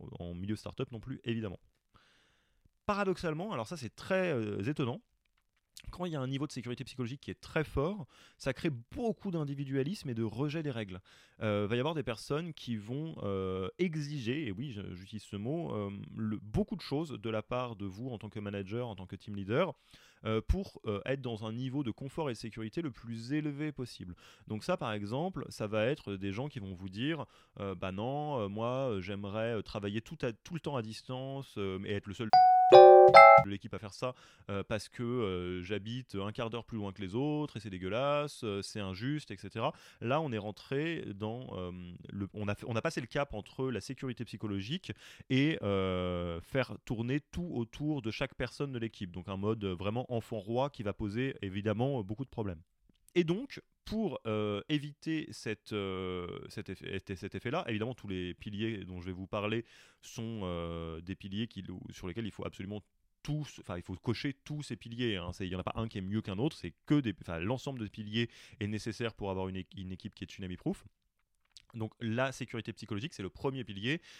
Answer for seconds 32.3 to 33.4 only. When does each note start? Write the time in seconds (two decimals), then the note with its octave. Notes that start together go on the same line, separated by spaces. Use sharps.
32.33 F#5
32.72 F#4 C5 D5 G5
33.14 C#5 E5 G5 G#5 E6 C7